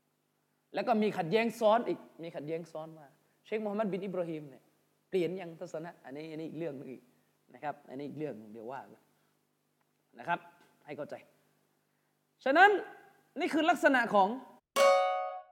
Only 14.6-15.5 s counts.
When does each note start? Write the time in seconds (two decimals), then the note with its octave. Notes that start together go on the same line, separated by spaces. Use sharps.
14.76 C#5 D#5 F#5